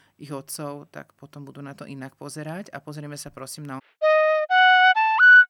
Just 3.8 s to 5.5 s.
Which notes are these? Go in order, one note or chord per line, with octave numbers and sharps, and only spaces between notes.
D#5
F#5
A5
F#6